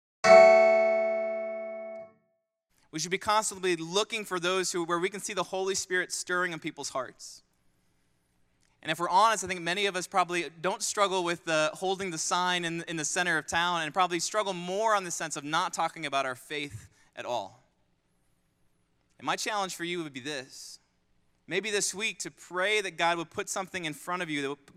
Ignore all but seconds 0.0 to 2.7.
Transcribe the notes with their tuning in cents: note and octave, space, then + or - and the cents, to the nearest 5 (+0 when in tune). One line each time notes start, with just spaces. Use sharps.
A3 +0 F#4 +10